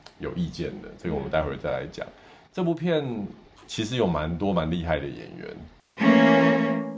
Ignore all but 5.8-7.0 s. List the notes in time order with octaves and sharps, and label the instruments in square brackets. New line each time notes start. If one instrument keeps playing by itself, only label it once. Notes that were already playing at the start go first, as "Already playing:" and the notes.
[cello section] E3 A3 A#3 C#4